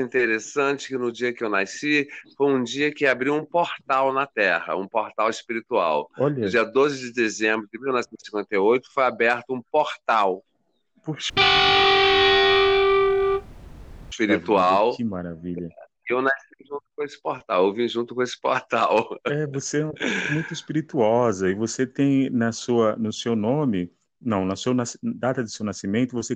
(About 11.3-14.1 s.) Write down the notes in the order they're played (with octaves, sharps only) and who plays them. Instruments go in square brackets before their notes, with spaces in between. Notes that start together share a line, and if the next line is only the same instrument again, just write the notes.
[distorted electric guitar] G4 F#5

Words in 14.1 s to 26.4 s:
espiritual. que maravilha. Eu nasci junto com esse portal, eu vim junto com esse portal. É, você é muito espirituosa e você tem na sua, no seu nome não, na sua data de seu nascimento você